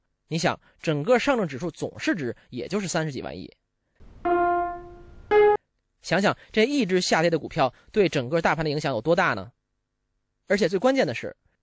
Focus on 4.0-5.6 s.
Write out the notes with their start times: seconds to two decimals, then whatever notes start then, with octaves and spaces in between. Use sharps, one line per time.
4.25 F4
5.31 G#4